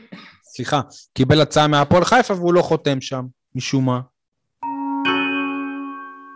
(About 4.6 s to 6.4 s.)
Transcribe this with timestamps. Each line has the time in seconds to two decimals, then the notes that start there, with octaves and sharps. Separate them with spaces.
4.63 C#4 A#5
5.05 F#4 A4 C#6 G6 D#7 F#7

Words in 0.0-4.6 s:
סליחה, קיבל הצעה מהפועל חיפה והוא לא חותם שם, משום מה.